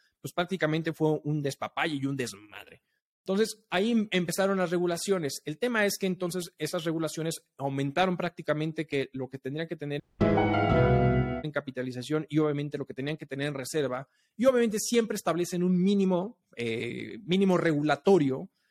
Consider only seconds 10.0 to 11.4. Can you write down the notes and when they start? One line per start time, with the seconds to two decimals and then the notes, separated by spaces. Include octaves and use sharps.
10.21 G#2 E3 G#3 E5
10.37 F#5
10.53 F5
10.69 C2 B2 G3 B3 E5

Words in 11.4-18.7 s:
en capitalización y obviamente lo que tenían que tener en reserva, y obviamente siempre establecen un mínimo, eh, mínimo regulatorio